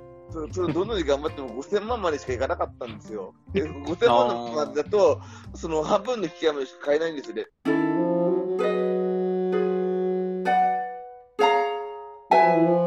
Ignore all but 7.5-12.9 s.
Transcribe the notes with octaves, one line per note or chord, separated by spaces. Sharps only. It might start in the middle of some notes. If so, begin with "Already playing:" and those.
D#3 C#4 E4 A4
F3
F#3
F#3
G#4 B4 D#5
F4 G#4 B4
B4 D5 F#5
G#4 C#5 F5 A#5
F#3 B4 E5 G#5
F3
E3
F3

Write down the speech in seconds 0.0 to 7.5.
そそれどんなに頑張っても5000万までしかいかなかったんですよ。で5000万までだと、その半分の引きまでしか買えないんですよね。